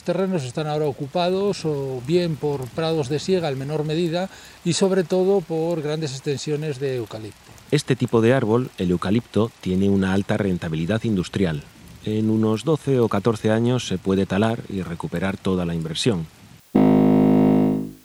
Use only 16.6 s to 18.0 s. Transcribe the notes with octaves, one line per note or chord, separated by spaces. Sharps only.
G#1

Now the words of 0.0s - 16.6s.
terrenos están ahora ocupados o bien por prados de siega en menor medida y sobre todo por grandes extensiones de eucalipto. Este tipo de árbol, el eucalipto, tiene una alta rentabilidad industrial. En unos 12 o 14 años se puede talar y recuperar toda la inversión